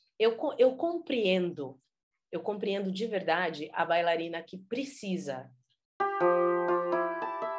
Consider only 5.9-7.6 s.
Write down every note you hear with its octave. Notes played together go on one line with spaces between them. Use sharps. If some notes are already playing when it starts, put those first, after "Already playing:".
G4
F3
F4
E4
A5
E5